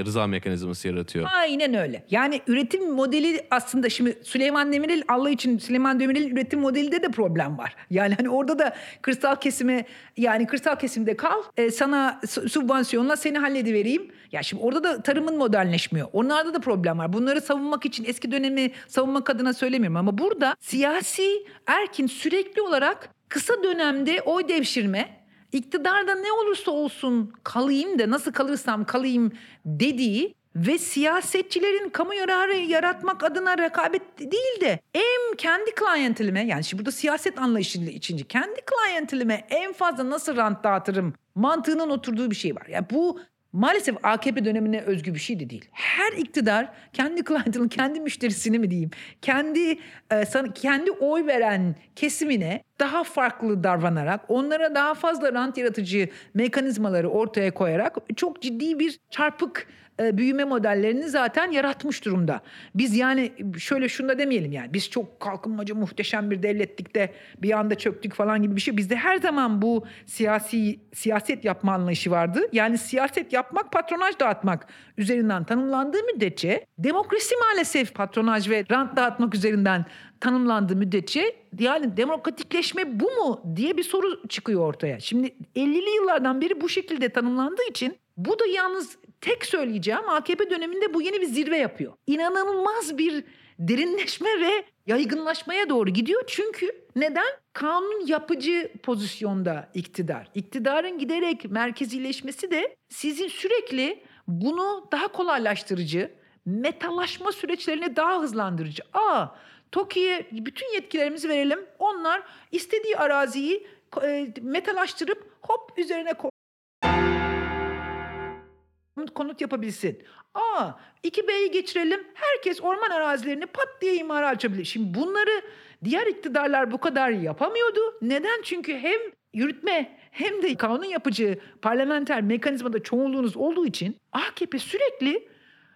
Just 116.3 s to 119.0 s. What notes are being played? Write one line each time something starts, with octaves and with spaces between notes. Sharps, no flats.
D#1 D#2 F3 B3 A5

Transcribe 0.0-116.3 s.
rıza mekanizması yaratıyor. Aynen öyle. Yani üretim modeli aslında şimdi Süleyman Demirel Allah için Süleyman Demirel'in üretim modelinde de problem var. Yani hani orada da kırsal kesime yani kırsal kesimde kal e, sana su- sübvansiyonla seni halledivereyim. Ya şimdi orada da tarımın modernleşmiyor. Onlarda da problem var. Bunları savunmak için eski dönemi savunmak adına söylemiyorum ama burada siyasi erkin sürekli olarak kısa dönemde oy devşirme iktidarda ne olursa olsun kalayım da nasıl kalırsam kalayım dediği ve siyasetçilerin kamu yararı yaratmak adına rekabet değil de hem kendi klientelime yani şimdi burada siyaset anlayışı içince kendi klientelime en fazla nasıl rant dağıtırım mantığının oturduğu bir şey var. Yani bu maalesef AKP dönemine özgü bir şey de değil. Her iktidar kendi klientelin, kendi müşterisini mi diyeyim, kendi e, sana- kendi oy veren kesimine daha farklı davranarak, onlara daha fazla rant yaratıcı mekanizmaları ortaya koyarak çok ciddi bir çarpık e, büyüme modellerini zaten yaratmış durumda. Biz yani şöyle şunu da demeyelim yani biz çok kalkınmacı muhteşem bir devlettik de bir anda çöktük falan gibi bir şey. Bizde her zaman bu siyasi siyaset yapma anlayışı vardı. Yani siyaset yapmak patronaj dağıtmak üzerinden tanımlandığı müddetçe demokrasi maalesef patronaj ve rant dağıtmak üzerinden tanımlandığı müddetçe yani demokratikleşme bu mu diye bir soru çıkıyor ortaya. Şimdi 50'li yıllardan beri bu şekilde tanımlandığı için bu da yalnız tek söyleyeceğim AKP döneminde bu yeni bir zirve yapıyor. İnanılmaz bir derinleşme ve yaygınlaşmaya doğru gidiyor. Çünkü neden? Kanun yapıcı pozisyonda iktidar. İktidarın giderek merkezileşmesi de sizin sürekli bunu daha kolaylaştırıcı, metalaşma süreçlerini daha hızlandırıcı. Aa, TOKİ'ye bütün yetkilerimizi verelim. Onlar istediği araziyi e, metalaştırıp hop üzerine